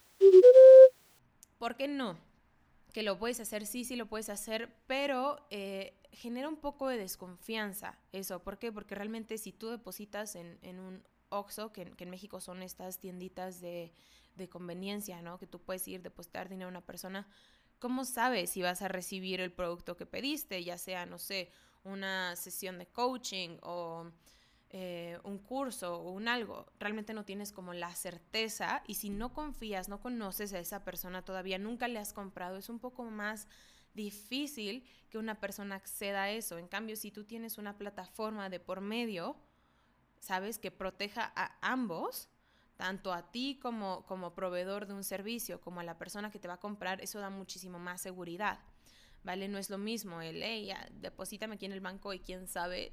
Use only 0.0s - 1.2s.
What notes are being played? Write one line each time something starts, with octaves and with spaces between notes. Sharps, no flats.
G4
F#4
B4
C5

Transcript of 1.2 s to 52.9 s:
¿Por qué no? Que lo puedes hacer, sí, sí lo puedes hacer, pero eh, genera un poco de desconfianza eso. ¿Por qué? Porque realmente si tú depositas en, en un Oxxo, que, en México son estas tienditas de, de, conveniencia, ¿no? Que tú puedes ir, depositar dinero a una persona. ¿Cómo sabes si vas a recibir el producto que pediste? Ya sea, no sé, una sesión de coaching o eh, un curso o un algo. Realmente no tienes como la certeza y si no confías, no conoces a esa persona todavía, nunca le has comprado, es un poco más difícil que una persona acceda a eso. En cambio, si tú tienes una plataforma de por medio, ¿sabes? Que proteja a ambos, tanto a ti como, como proveedor de un servicio, como a la persona que te va a comprar, eso da muchísimo más seguridad. ¿Vale? No es lo mismo el, hey, ya, deposítame aquí en el banco y quién sabe